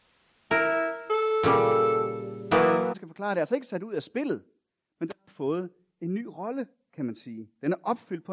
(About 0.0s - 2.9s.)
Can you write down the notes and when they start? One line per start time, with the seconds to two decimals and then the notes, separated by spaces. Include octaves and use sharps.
0.51 E4 A#4
1.10 A4
1.43 A#2 C#3 G3
2.51 E3 F#3 A#3 B3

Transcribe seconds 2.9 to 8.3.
skal forklare det, er altså ikke sat ud af spillet, men den har fået en ny rolle, kan man sige. Den er opfyldt på